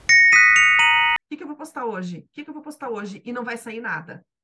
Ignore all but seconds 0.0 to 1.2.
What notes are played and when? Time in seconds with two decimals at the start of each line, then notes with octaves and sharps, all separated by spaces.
0.09 A#6 C#7
0.32 D#6 F#6 B6 D#7
0.56 C#7 F7
0.79 A#5 D#7 F#7